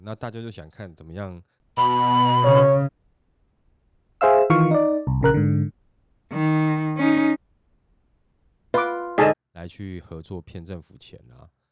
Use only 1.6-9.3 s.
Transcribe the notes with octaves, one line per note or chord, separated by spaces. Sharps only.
B2 B5
C#3 C#5
G#4 C5 E5 F5 E6
D#3 E3 F4 F5 C#6
D#4 D5
C2
A#1 C#3 A#4 F#6
G#2 D3
D#3
C#4 D#4
F4 B4 D6
G#2 D3 D#5 G#5 A5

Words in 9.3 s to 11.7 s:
来去合作骗政府钱啊，